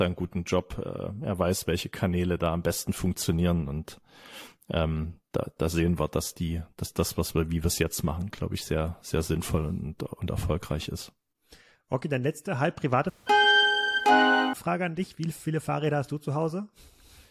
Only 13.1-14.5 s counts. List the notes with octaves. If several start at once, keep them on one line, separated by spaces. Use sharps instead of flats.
G#4 G6
C4 D#4 G#4 F#5 F#6